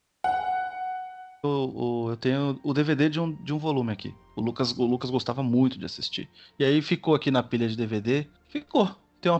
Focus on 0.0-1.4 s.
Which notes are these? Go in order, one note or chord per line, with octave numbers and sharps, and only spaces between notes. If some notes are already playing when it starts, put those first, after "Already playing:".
F#5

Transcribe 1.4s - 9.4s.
o, eu tenho o DVD de um, de um volume aqui. O Lucas, o Lucas gostava muito de assistir. E aí ficou aqui na pilha de DVD. Ficou. Tem uma